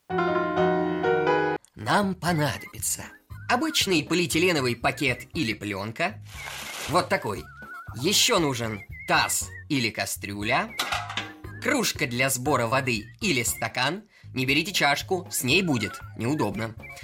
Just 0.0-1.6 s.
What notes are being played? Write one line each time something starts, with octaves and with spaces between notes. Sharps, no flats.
F2 F#4
F4
D#4
F4
F2 D#4 F#4
D#3 F#4 A#4
G#4 B4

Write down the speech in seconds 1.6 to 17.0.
нам понадобится обычный полиэтиленовый пакет или пленка, вот такой. Еще нужен таз или кастрюля, кружка для сбора воды или стакан. Не берите чашку, с ней будет неудобно.